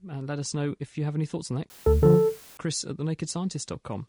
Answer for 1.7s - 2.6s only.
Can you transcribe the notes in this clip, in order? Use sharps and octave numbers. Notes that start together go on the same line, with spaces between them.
D2 A4
D3 F3 A4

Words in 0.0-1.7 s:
Uh, let us know if you have any thoughts on that.